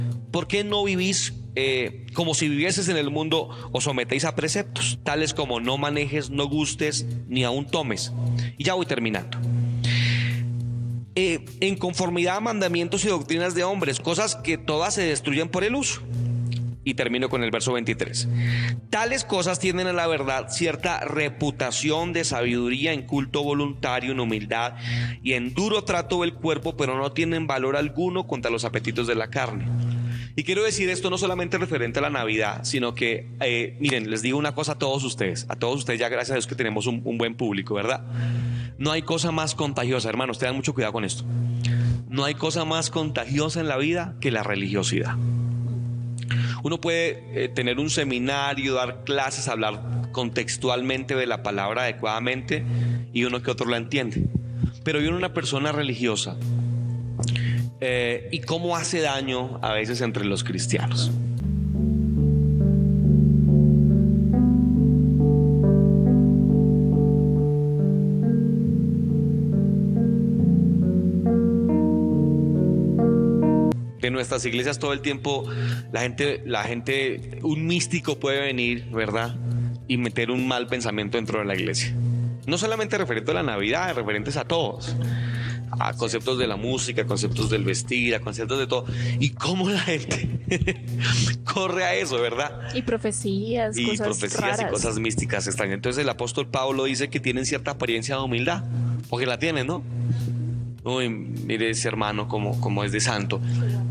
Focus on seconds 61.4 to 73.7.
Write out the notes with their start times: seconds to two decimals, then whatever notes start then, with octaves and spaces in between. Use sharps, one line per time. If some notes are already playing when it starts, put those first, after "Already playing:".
Already playing: D2 D3 G3
61.74 D2
62.17 D3
62.60 G3
63.04 D2
63.47 D2
63.90 G3
64.33 B3
64.76 D3
65.20 D3
65.63 G3
66.07 B3
66.50 D3
66.93 D3
67.36 D3
67.79 G3
68.23 A#3
68.66 F2
69.09 D3
69.53 G3
69.96 A#3
70.39 F2
70.82 F#3
71.26 A#3
71.69 D#4
72.12 D3
72.56 F#3
72.99 A#3
73.43 D#4